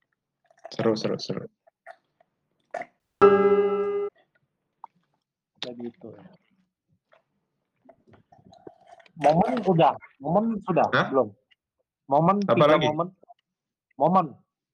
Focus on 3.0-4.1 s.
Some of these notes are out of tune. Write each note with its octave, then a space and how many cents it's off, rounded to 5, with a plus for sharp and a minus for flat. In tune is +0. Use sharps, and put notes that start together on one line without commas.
G3 +0 G#4 -40 E6 +0